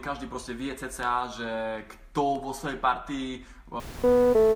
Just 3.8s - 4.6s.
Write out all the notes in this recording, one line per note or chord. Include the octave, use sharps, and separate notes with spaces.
B3
A3